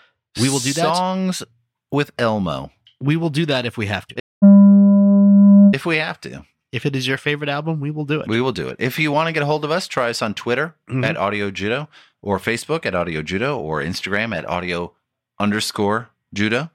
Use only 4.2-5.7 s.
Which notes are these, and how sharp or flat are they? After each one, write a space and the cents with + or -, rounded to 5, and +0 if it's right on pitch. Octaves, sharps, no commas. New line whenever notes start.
G3 +35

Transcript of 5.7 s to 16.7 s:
if we have to. If it is your favorite album, we will do it. We will do it. If you want to get a hold of us, try us on Twitter Mhm. at Audio Judo or Facebook at Audio Judo or Instagram at Audio underscore Judo.